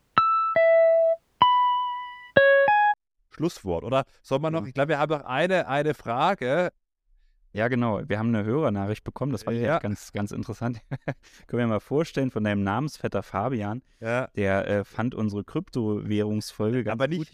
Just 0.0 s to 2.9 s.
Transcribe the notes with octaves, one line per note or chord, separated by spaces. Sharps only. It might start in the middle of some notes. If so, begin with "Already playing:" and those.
E6
E5
B5
C#5
G#5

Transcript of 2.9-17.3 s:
Schlusswort, oder? Soll man noch, ich glaube, wir haben noch eine, eine Frage. Ja, genau. Wir haben eine Hörernachricht bekommen. Das war ja. ganz, ganz interessant. Können wir mal vorstellen von deinem Namensvetter Fabian. Ja. Der äh, fand unsere Kryptowährungsfolge ganz Aber nicht, gut.